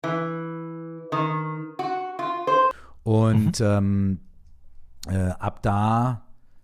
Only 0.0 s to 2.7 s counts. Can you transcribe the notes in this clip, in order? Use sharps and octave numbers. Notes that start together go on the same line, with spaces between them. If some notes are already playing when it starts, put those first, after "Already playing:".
E3
D#3
F#4
F4
C5